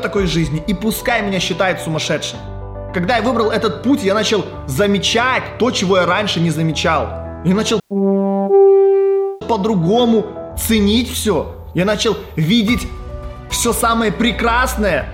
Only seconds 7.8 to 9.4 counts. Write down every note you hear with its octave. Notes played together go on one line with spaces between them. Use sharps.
G3
G4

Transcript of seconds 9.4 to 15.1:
по-другому ценить все. Я начал видеть все самое прекрасное